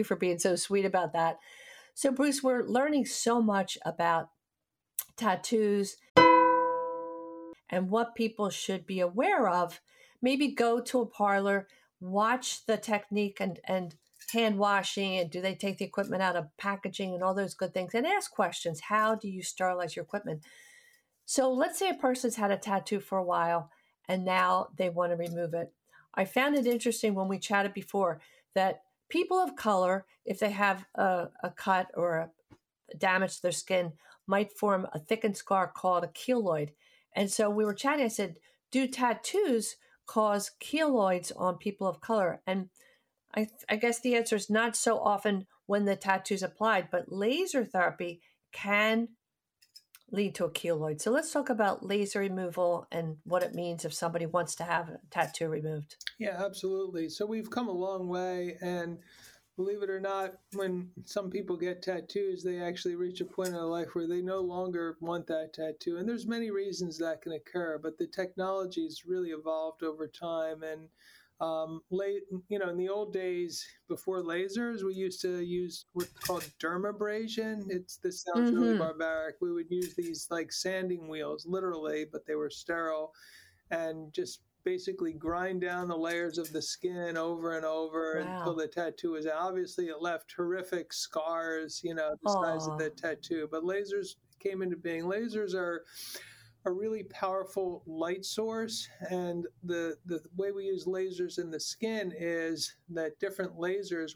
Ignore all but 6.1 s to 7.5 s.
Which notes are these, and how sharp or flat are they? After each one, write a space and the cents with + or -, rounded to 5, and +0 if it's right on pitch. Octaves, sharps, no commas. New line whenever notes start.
E4 +0 B4 +45